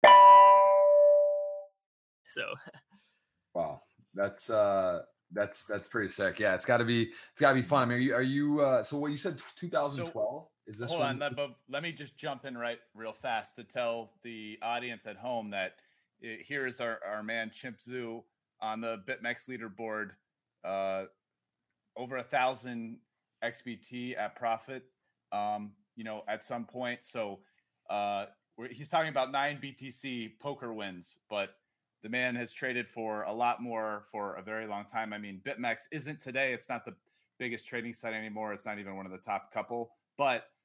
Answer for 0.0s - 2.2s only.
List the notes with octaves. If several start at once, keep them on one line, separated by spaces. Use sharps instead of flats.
D5 G5 B5